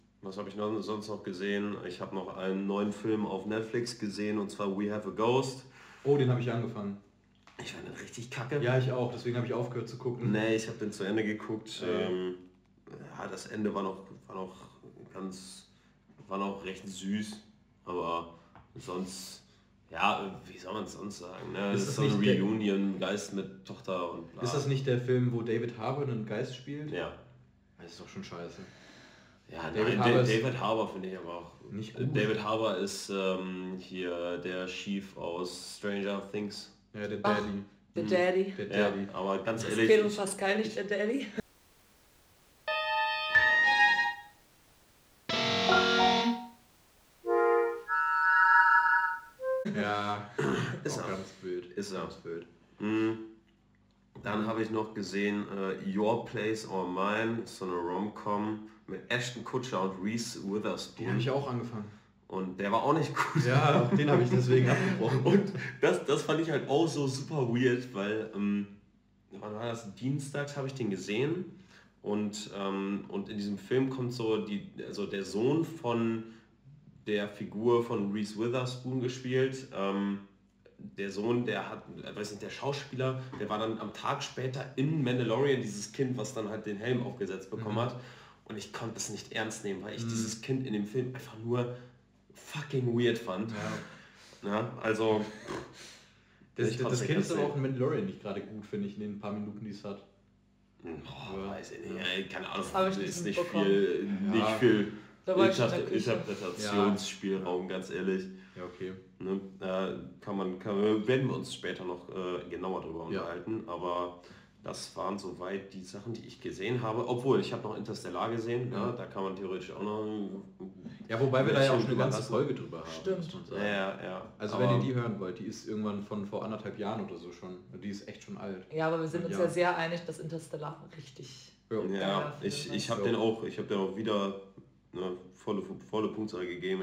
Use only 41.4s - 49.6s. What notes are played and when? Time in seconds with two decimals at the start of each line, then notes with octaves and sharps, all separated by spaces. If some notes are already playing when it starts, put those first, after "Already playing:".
42.68 D#5 A5
43.35 A#5 A6
43.66 G#5
45.30 A#3 E5
45.69 F#4 F6
45.99 F#5 A#5
47.24 F4 G#4 A#4
47.88 A#5 E6 F#6 G#6
49.40 C5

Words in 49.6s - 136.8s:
Ja, ist auch ganz blöd. Ist ganz blöd. Mhm. Dann habe ich noch gesehen uh, Your Place or Mine, so eine Rom-Com mit Ashton Kutcher und Reese Witherspoon. Die habe ich auch angefangen. Und der war auch nicht gut. Ja, den habe ich deswegen abgebrochen. Und das, das fand ich halt auch so super weird, weil, ähm, wann war das? Dienstags habe ich den gesehen. Und, ähm, und in diesem Film kommt so die, also der Sohn von der Figur von Reese Witherspoon gespielt. Ähm, der Sohn, der hat, weiß nicht, der Schauspieler, der war dann am Tag später in Mandalorian dieses Kind, was dann halt den Helm aufgesetzt bekommen mhm. hat. Und ich konnte es nicht ernst nehmen, weil ich mhm. dieses Kind in dem Film einfach nur fucking weird fand. Ja. ja also. Das, das, das Kind ist aber auch in Mandalorian nicht gerade gut, finde ich, in den paar Minuten, die es hat. Oh, weiß ich nicht, ja. keine Ahnung, das ist nicht viel, nicht ja. viel Interpretationsspielraum, ja. ganz ehrlich. Ja, okay. Ne, da kann man, kann, werden wir uns später noch äh, genauer darüber unterhalten, ja. aber das waren soweit die Sachen, die ich gesehen habe. Obwohl, ich habe noch Interstellar gesehen, ja. da kann man theoretisch auch noch... Ja, wobei wir da ja auch schon eine ganze Folge drüber haben. Stimmt. Ja, ja. Also aber wenn ihr die hören wollt, die ist irgendwann von vor anderthalb Jahren oder so schon. Die ist echt schon alt. Ja, aber wir sind uns ja sehr einig, dass Interstellar richtig... Ja, ja ich, ich habe den auch, ich habe den auch wieder ne, volle, volle Punktzahl gegeben.